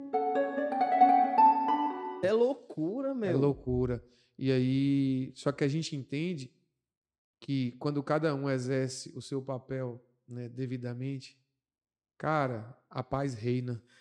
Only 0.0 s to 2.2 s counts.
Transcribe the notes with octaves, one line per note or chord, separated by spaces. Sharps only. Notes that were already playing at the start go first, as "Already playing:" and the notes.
Already playing: C#4
A4 F#5
C#4 C#5
C#4 D5
G5
C#4 F#5
E5
C#4 F#5
G5
C#4
A5
C#4
D4 B5
F#4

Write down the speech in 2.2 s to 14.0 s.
É loucura, meu. É loucura. E aí, só que a gente entende que quando cada um exerce o seu papel né, devidamente, cara, a paz reina.